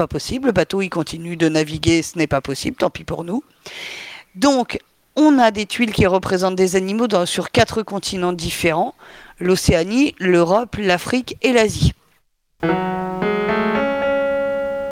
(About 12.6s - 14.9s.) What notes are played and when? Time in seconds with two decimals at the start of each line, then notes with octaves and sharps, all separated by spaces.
12.63 E3
12.69 F#3
13.22 G#3
13.49 A3
13.75 C#4
14.02 C#4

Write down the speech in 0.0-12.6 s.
pas possible. Le bateau il continue de naviguer, ce n'est pas possible, tant pis pour nous. Donc on a des tuiles qui représentent des animaux sur quatre continents différents l'Océanie, l'Europe, l'Afrique et l'Asie